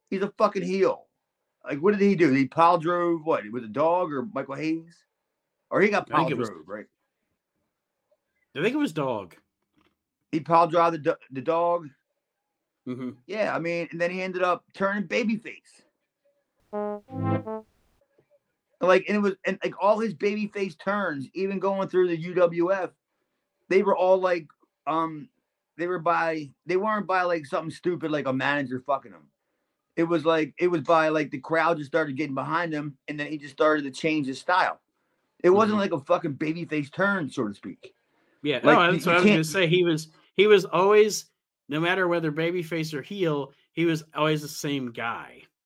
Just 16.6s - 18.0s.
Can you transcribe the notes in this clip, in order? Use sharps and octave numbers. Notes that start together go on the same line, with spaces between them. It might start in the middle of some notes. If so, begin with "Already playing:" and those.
G#3
G#2 E3 C4
A3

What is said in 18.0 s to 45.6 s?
Like, and it was, and like all his babyface turns, even going through the UWF, they were all like, um, they were by they weren't by like something stupid like a manager fucking them. It was like it was by like the crowd just started getting behind him, and then he just started to change his style. It wasn't Mhm. like a fucking babyface turn, so to speak. Yeah, Like, no, that's what I was gonna say. He was he was always, no matter whether babyface or heel, he was always the same guy.